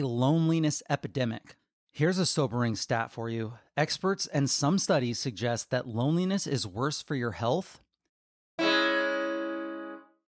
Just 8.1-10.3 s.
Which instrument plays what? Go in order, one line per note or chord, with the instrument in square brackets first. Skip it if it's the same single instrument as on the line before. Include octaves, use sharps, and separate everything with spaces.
[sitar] G#3 C#4 E4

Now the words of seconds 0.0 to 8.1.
loneliness epidemic. Here's a sobering stat for you. Experts and some studies suggest that loneliness is worse for your health